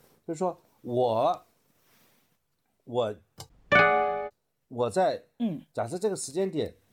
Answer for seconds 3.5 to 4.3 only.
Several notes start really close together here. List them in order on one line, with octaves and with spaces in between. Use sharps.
D5 F#5 G#4